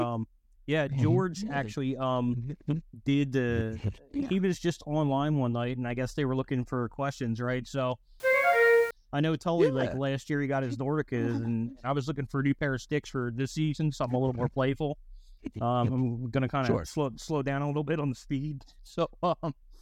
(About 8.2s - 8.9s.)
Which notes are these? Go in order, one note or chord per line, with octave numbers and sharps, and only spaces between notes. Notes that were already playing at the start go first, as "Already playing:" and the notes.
C5
C#5
F5
A#4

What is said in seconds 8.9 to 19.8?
I know Tully like last year he got his Nordicas, and I was looking for a new pair of sticks for this season, something a little more playful. Um, I'm gonna kind of Sure. slow slow down a little bit on the speed, so um,